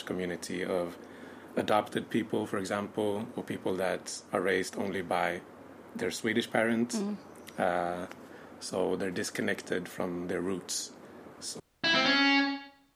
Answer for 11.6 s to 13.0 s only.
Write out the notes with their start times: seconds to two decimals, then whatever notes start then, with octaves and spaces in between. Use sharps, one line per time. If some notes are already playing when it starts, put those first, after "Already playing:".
11.84 E4
11.95 C4
12.05 C#4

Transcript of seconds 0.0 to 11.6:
community of adopted people, for example, or people that are raised only by their Swedish parents. Uh, so they're disconnected from their roots. So